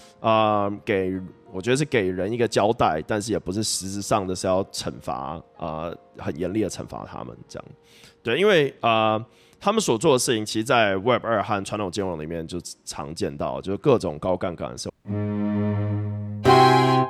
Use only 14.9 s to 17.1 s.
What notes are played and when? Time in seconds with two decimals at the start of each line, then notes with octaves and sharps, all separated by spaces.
15.07 G#2
16.45 C3 E4 F#4 G5 G#5 C6